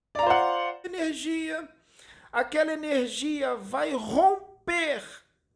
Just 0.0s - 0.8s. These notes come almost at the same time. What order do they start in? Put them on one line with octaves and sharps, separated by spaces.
D5 A#5 F4 C5 F#5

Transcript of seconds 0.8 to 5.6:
energia aquela energia vai romper